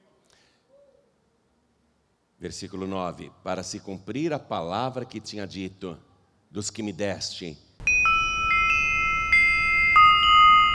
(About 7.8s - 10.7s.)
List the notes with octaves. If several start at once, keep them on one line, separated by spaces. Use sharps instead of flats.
D#7
E6
C7
E7
C7
D#6
F#7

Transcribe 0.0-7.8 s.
Versículo 9: Para se cumprir a palavra que tinha dito, dos que me deste,